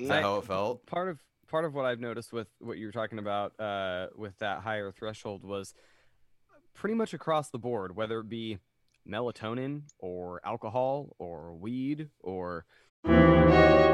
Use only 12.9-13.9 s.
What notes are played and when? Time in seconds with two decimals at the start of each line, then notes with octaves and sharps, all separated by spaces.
13.05 D#2 E3 C4
13.49 F#4 G4 C#5 D#5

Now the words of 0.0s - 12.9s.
Is that how it felt? part of part of what I've noticed with what you were talking about uh, with that higher threshold was pretty much across the board, whether it be melatonin or alcohol or weed or